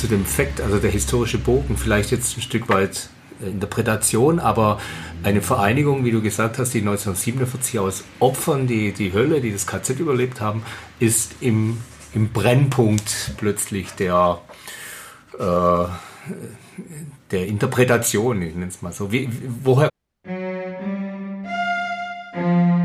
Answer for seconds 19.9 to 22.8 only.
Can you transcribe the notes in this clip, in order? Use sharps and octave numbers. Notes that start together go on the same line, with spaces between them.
F#3
G3
F5
F3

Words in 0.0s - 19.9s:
zu dem Fakt, also der historische Bogen, vielleicht jetzt ein Stück weit Interpretation, aber eine Vereinigung, wie du gesagt hast, die 1947 aus Opfern, die die Hölle, die das KZ überlebt haben, ist im im Brennpunkt plötzlich der, äh, der Interpretation, ich nenne es mal so. Wie, woher